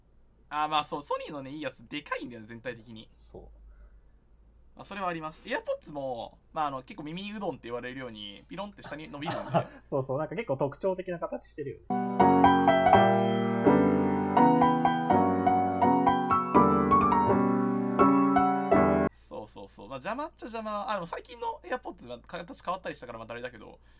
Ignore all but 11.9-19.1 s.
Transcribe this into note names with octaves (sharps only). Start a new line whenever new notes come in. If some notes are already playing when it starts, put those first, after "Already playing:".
Already playing: B2 G3 B3 F#5
F#2 C#3 F#3 A#3 C#4 F#5 A#5
G5 B5
E5 G5
F#5
A#2 G3 A#3 E5 G5
F#2 D3 G3 B3
C#3 E3 B3 F#5 A#5
G5 B5
G5 B5
G2 F#3 A#3 C#4 F#5 A#5
F#5
C#3 F#3 B3 F#5 A#5
G5 B5
C#6 E6
E2 D3 G3 A#3 B5 D6
C#6
D6
A#5 C#6
B2 G3 C#4
C#3 G3 C#4 C#6 E6
F#5
E2 D3 G3 E5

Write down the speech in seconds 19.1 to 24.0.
そうそうそう、まあ、邪魔っちゃ邪魔あの最近の AirPods は形変わったりしたからまたあれだけど、